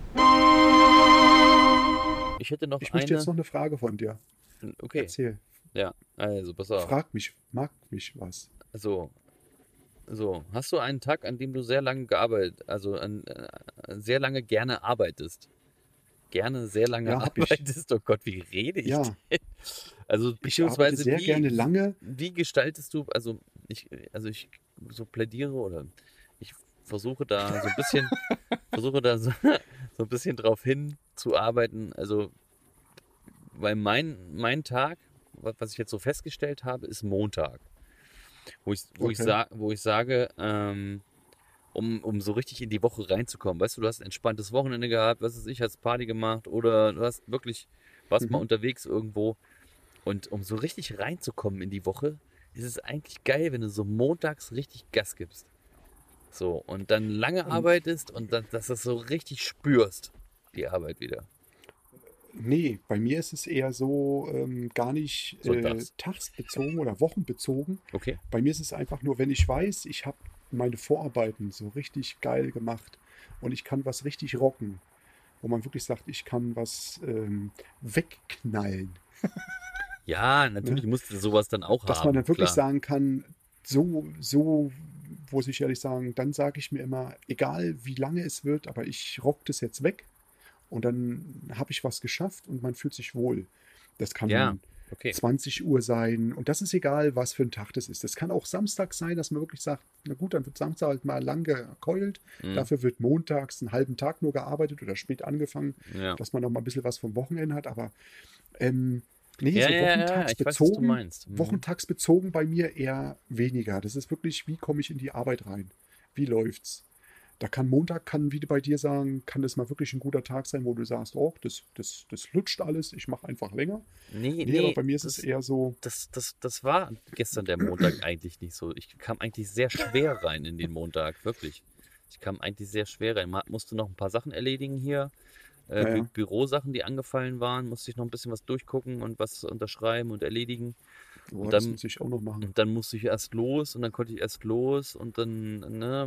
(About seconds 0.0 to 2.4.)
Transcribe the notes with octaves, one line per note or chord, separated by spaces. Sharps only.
C4 D#4 C6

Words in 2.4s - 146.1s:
ich hätte noch Ich eine. möchte jetzt noch eine Frage von dir. okay, Erzähl. ja, also pass auf. Frag mich, mag mich was. So, so, hast du einen Tag, an dem du sehr lange gearbeitet, also an, äh, sehr lange gerne arbeitest? Gerne sehr lange Ja, ich. arbeitest? Oh Gott, wie rede ich? Ja, denn? Also ich beziehungsweise sehr wie, gerne lange. wie gestaltest du, also ich, also ich so plädiere oder ich versuche da so ein bisschen, versuche da so, so ein bisschen drauf hin zu arbeiten. Also, weil mein, mein Tag, was ich jetzt so festgestellt habe, ist Montag. Wo ich, wo ich, Okay. sa wo ich sage, ähm, um, um so richtig in die Woche reinzukommen. Weißt du, du hast ein entspanntes Wochenende gehabt, was weiß ich, hast Party gemacht oder du hast wirklich, warst Mhm. mal unterwegs irgendwo. Und um so richtig reinzukommen in die Woche, ist es eigentlich geil, wenn du so montags richtig Gas gibst. So, und dann lange Und- arbeitest und dann, dass du das so richtig spürst, die Arbeit wieder. Nee, bei mir ist es eher so ähm, gar nicht äh, Sonntags. tagsbezogen oder wochenbezogen. Okay. Bei mir ist es einfach nur, wenn ich weiß, ich habe meine Vorarbeiten so richtig geil gemacht und ich kann was richtig rocken, wo man wirklich sagt, ich kann was ähm, wegknallen. Ja, natürlich musst du sowas dann auch Dass haben. man dann wirklich klar. sagen kann, so, so, muss ich ehrlich sagen, dann sage ich mir immer, egal wie lange es wird, aber ich rock das jetzt weg und dann habe ich was geschafft und man fühlt sich wohl. Das kann Ja, okay. 20 Uhr sein und das ist egal, was für ein Tag das ist. Das kann auch Samstag sein, dass man wirklich sagt, na gut, dann wird Samstag halt mal lang gekeult, Mhm. dafür wird montags einen halben Tag nur gearbeitet oder spät angefangen, Ja. dass man noch mal ein bisschen was vom Wochenende hat, aber ähm, nee, Ja, so ja, ja, ich weiß, wochentagsbezogen. Mhm. wochentagsbezogen bei mir eher weniger. Das ist wirklich, wie komme ich in die Arbeit rein? Wie läuft's? Da kann Montag, kann wie bei dir sagen, kann das mal wirklich ein guter Tag sein, wo du sagst, oh, das, das, das lutscht alles, ich mache einfach länger. Nee, Nee, aber bei mir ist das, es eher so, das, das, das war gestern der Montag eigentlich nicht so. Ich kam eigentlich sehr schwer rein in den Montag, wirklich. Ich kam eigentlich sehr schwer rein. Man musste noch ein paar Sachen erledigen hier. Äh, Ja, ja. Bü Bürosachen, die angefallen waren, musste ich noch ein bisschen was durchgucken und was unterschreiben und erledigen. oh, Und das dann- muss ich auch noch machen. Und dann musste ich erst los und dann konnte ich erst los und dann ne,